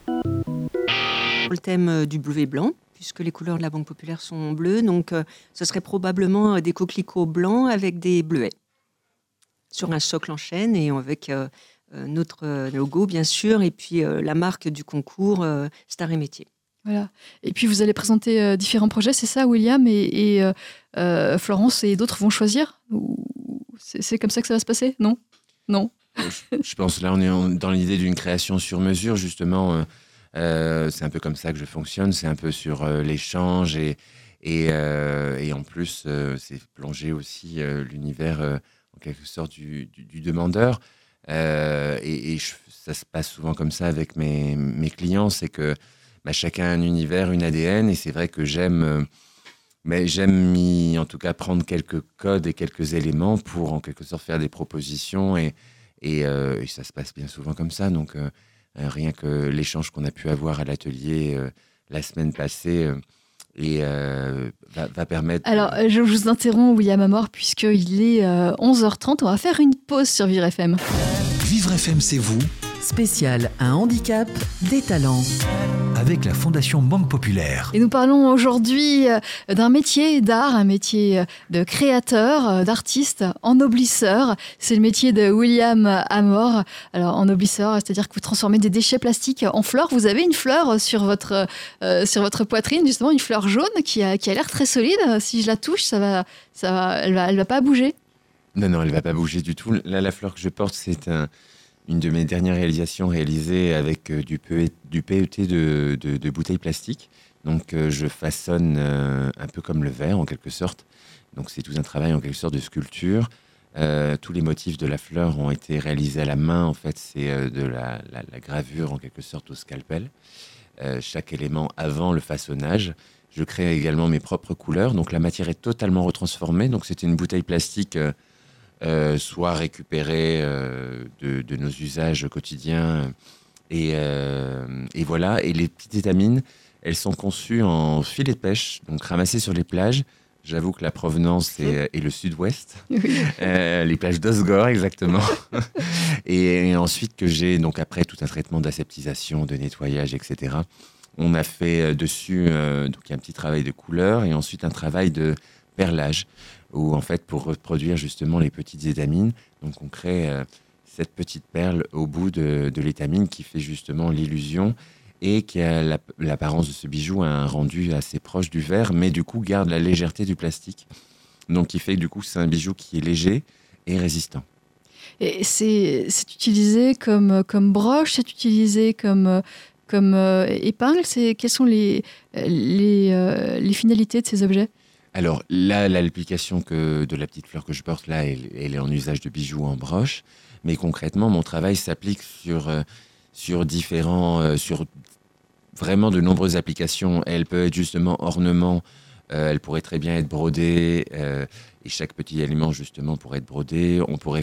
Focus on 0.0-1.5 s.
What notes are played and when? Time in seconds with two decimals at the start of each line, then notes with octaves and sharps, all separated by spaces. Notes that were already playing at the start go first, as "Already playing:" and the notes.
0.08 B3 E4 F#5
0.25 G2 C3 E4
0.47 D#3 B3
0.74 F4 F#4 B4
0.88 A#2 G4 D#6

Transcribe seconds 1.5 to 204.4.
le thème du bleuet blanc puisque les couleurs de la Banque populaire sont bleues. Donc, euh, ce serait probablement euh, des coquelicots blancs avec des bleuets sur un socle en chêne et avec euh, notre logo, bien sûr, et puis la marque du concours Star et Métier. Voilà. Et puis, vous allez présenter différents projets, c'est ça, William et, Florence et d'autres vont choisir C'est comme ça que ça va se passer? Non? Non? Je, pense là, on est dans l'idée d'une création sur mesure, justement. Euh, c'est un peu comme ça que je fonctionne, c'est un peu sur euh, l'échange euh, et, en plus, c'est plonger aussi l'univers en quelque sorte du, demandeur. et, ça se passe souvent comme ça avec mes, clients, c'est que bah, chacun a un univers, une ADN, et c'est vrai que j'aime mais j'aime en tout cas prendre quelques codes et quelques éléments pour en quelque sorte faire des propositions et, ça se passe bien souvent comme ça. Donc rien que l'échange qu'on a pu avoir à l'atelier euh, la semaine passée euh, et va, permettre. Alors, je vous interromps, William Amor, puisqu'il est 11h30. On va faire une pause sur Vivre FM. Vivre FM, c'est vous Spécial un handicap, des talents. Avec la Fondation Banque Populaire. Et nous parlons aujourd'hui euh, d'un métier d'art, un métier euh, de créateur, euh, d'artiste, ennoblisseur. C'est le métier de William Amor. Alors, ennoblisseur, c'est-à-dire que vous transformez des déchets plastiques en fleurs. Vous avez une fleur sur votre, euh, sur votre poitrine, justement, une fleur jaune qui a, qui a l'air très solide. Si je la touche, ça va, ça va, elle va, elle va pas bouger. Non, non, elle va pas bouger du tout. Là, la fleur que je porte, c'est un, une de mes dernières réalisations réalisées avec euh, du, PE du PET de, de, bouteilles plastiques. Donc, euh, je façonne euh, un peu comme le verre, en quelque sorte. Donc, c'est tout un travail, en quelque sorte, de sculpture. Tous les motifs de la fleur ont été réalisés à la main. En fait, c'est de la, gravure, en quelque sorte, au scalpel. Chaque élément avant le façonnage. Je crée également mes propres couleurs. Donc, la matière est totalement retransformée. Donc, c'était une bouteille plastique... euh, soit récupérés euh, de, de nos usages quotidiens. Et, euh, et voilà, et les petites étamines, elles sont conçues en filets de pêche, donc ramassées sur les plages. J'avoue que la provenance est, est le sud-ouest, les plages d'Osgore exactement. et, et ensuite que j'ai, donc après tout un traitement d'aseptisation, de nettoyage, etc. On a fait dessus, donc il y a un petit travail de couleur et ensuite un travail de perlage où en fait pour reproduire justement les petites étamines, donc on crée euh, cette petite perle au bout de, l'étamine qui fait justement l'illusion et qui a la- l'apparence de ce bijou a un rendu assez proche du verre, mais du coup garde la légèreté du plastique. Donc qui fait du coup c'est un bijou qui est léger et résistant. Et c'est utilisé comme, comme broche, c'est utilisé comme, comme euh, épingle? Quelles sont les, euh, les finalités de ces objets? Alors là, l'application que de la petite fleur que je porte là, elle, elle est en usage de bijoux en broche, mais concrètement, mon travail s'applique sur euh, sur différents, euh, sur vraiment de nombreuses applications. Elle peut être justement ornement, euh, elle pourrait très bien être brodée, euh, et chaque petit élément justement pourrait être brodé. On pourrait